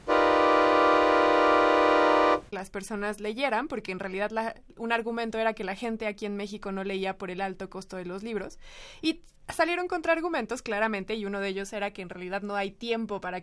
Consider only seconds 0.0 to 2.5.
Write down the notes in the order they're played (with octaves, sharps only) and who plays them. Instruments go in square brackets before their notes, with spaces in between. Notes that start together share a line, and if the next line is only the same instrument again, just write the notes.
[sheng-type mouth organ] D#4 F4 G4 A#4 B4 D5